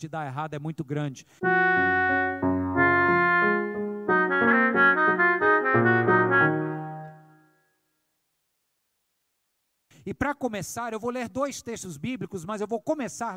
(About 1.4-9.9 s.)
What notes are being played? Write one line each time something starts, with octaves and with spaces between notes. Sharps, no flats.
F3 F#4
F#2
C#4
F#2
C#3 F4
F3
G#3
G#3
F#3 D#4
C#4
A#3 C#4
C4
F#3 C#4
D#4
F#3
F4
D#4 G#4
C4
A#2
F#4
F#3 D#4
C#4
D#3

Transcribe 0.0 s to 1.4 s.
de dar errado é muito grande.